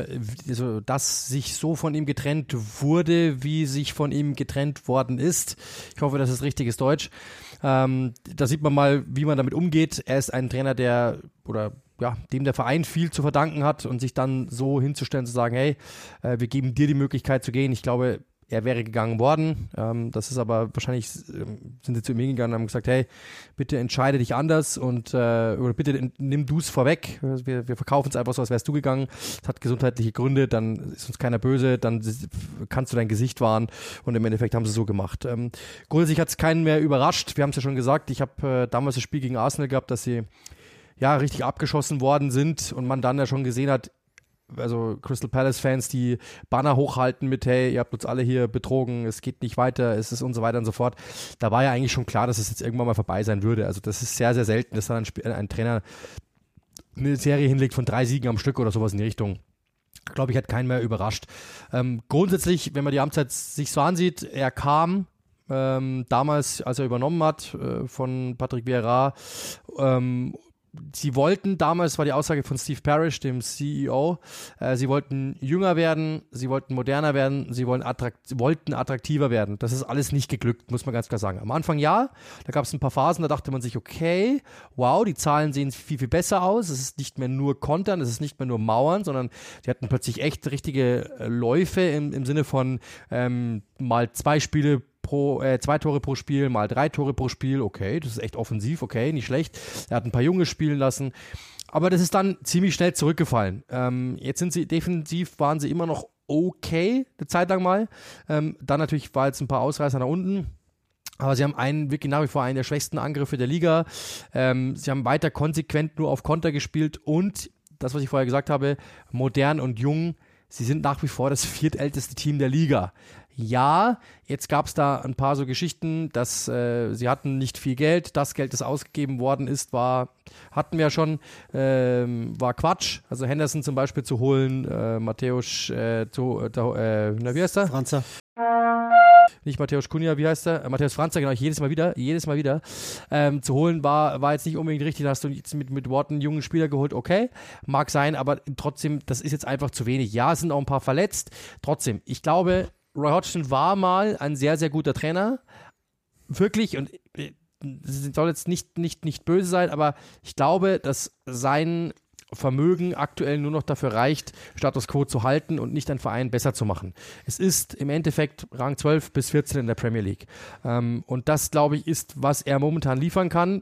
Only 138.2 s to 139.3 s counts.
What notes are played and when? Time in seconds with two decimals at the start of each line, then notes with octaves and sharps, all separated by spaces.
138.39 A#3
138.91 F5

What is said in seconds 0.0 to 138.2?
also, dass sich so von ihm getrennt wurde, wie sich von ihm getrennt worden ist. Ich hoffe, das ist richtiges Deutsch. Ähm, da sieht man mal, wie man damit umgeht. Er ist ein Trainer, der oder ja, dem der Verein viel zu verdanken hat und sich dann so hinzustellen, zu sagen, hey, äh, wir geben dir die Möglichkeit zu gehen. Ich glaube, er wäre gegangen worden. Ähm, das ist aber wahrscheinlich, ähm, sind sie zu ihm hingegangen und haben gesagt, hey, bitte entscheide dich anders und äh, oder bitte nimm du es vorweg. Wir, wir verkaufen es einfach so, als wärst du gegangen. Es hat gesundheitliche Gründe, dann ist uns keiner böse, dann kannst du dein Gesicht wahren und im Endeffekt haben sie so gemacht. Ähm, grundsätzlich hat es keinen mehr überrascht. Wir haben es ja schon gesagt, ich habe äh, damals das Spiel gegen Arsenal gehabt, dass sie ja richtig abgeschossen worden sind und man dann ja schon gesehen hat, also Crystal Palace Fans, die Banner hochhalten mit, hey, ihr habt uns alle hier betrogen, es geht nicht weiter, es ist und so weiter und so fort. Da war ja eigentlich schon klar, dass es jetzt irgendwann mal vorbei sein würde. Also das ist sehr, sehr selten, dass dann ein, ein Trainer eine Serie hinlegt von drei Siegen am Stück oder sowas in die Richtung. Glaube ich, hat keinen mehr überrascht. Ähm, grundsätzlich, wenn man die Amtszeit sich so ansieht, er kam ähm, damals, als er übernommen hat äh, von Patrick Vieira, ähm, sie wollten, damals war die Aussage von Steve Parrish, dem CEO, äh, sie wollten jünger werden, sie wollten moderner werden, sie wollen attrakt wollten attraktiver werden. Das ist alles nicht geglückt, muss man ganz klar sagen. Am Anfang ja, da gab es ein paar Phasen, da dachte man sich, okay, wow, die Zahlen sehen viel, viel besser aus. Es ist nicht mehr nur Kontern, es ist nicht mehr nur Mauern, sondern die hatten plötzlich echt richtige äh, Läufe im, im Sinne von ähm, mal zwei Spiele pro, äh, zwei Tore pro Spiel, mal drei Tore pro Spiel, okay, das ist echt offensiv, okay, nicht schlecht. Er hat ein paar Junge spielen lassen. Aber das ist dann ziemlich schnell zurückgefallen. Ähm, jetzt sind sie defensiv, waren sie immer noch okay, eine Zeit lang mal. Ähm, dann natürlich war jetzt ein paar Ausreißer nach unten. Aber sie haben einen, wirklich nach wie vor einen der schwächsten Angriffe der Liga. Ähm, sie haben weiter konsequent nur auf Konter gespielt und das, was ich vorher gesagt habe, modern und jung. Sie sind nach wie vor das viertälteste Team der Liga. Ja, jetzt gab es da ein paar so Geschichten, dass äh, sie hatten nicht viel Geld. Das Geld, das ausgegeben worden ist, war, hatten wir schon, ähm, war Quatsch. Also Henderson zum Beispiel zu holen, äh, Matthäus, äh, zu, äh, na, wie heißt er? Franzer.